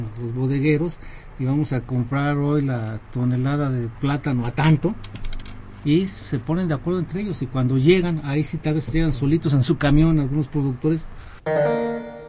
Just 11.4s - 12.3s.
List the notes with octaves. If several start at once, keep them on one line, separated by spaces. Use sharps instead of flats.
D#3
D3
A#3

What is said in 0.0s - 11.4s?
los bodegueros y vamos a comprar hoy la tonelada de plátano a tanto y se ponen de acuerdo entre ellos y cuando llegan, ahí sí tal vez llegan solitos en su camión algunos productores.